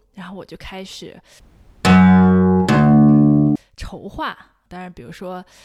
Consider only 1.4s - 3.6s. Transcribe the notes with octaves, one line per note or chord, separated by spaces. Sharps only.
F#2
D2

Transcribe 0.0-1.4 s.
然后我就开始